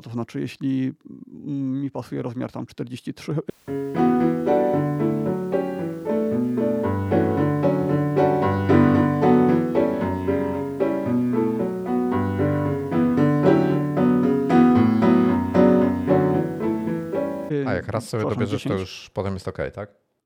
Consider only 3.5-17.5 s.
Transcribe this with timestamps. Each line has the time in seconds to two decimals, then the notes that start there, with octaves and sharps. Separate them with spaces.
3.68 C#3
3.95 E3 B3 F#4
4.20 E3
4.46 G3 D4 F#4 A4
4.73 D3
4.99 A3 E4
5.26 F#3
5.52 C#4 G4
5.79 E3
6.05 A3 D4 A4
6.31 B2
6.57 A3 D4
6.83 G2
7.11 E3 A3 C#4 F#4
7.37 D3
7.63 F#3 C#4
7.89 D3
8.16 G3 C#4 F#4 A4
8.42 G2
8.69 D3 G3 B3 E4
8.95 D3
9.21 F#3 B3 F#4 A4
9.48 E3
9.75 G3 C#4 E4 A4
10.01 F#2
10.27 C#3 G3
10.54 C#3
10.80 G3 C#4 E4
11.06 B2
11.33 A3 E4 A4
11.59 F#3
11.86 B3 F#4
12.12 G2
12.39 D3 G3
12.65 C#3
12.91 E3 B3 E4
13.17 D3
13.43 F#3 C#4 E4 G4
13.70 D3
13.97 F#3 B3
14.23 C#3
14.49 E3 B3 F#4
14.75 A2
15.02 F#3 B3 E4
15.29 F#2
15.54 C#3 F#3 B3 D4
15.81 F#2
16.07 D3 F#3 C#4 F#4
16.34 E3
16.60 A3 E4 A4
16.87 E3
17.12 G3 C#4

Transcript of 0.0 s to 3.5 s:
To znaczy, jeśli mi pasuje rozmiar tam 43.